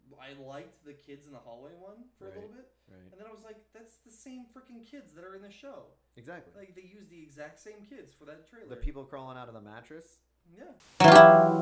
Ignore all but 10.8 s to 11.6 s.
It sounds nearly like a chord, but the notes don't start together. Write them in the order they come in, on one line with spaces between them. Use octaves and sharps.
F#3 E3 F4 G4 E4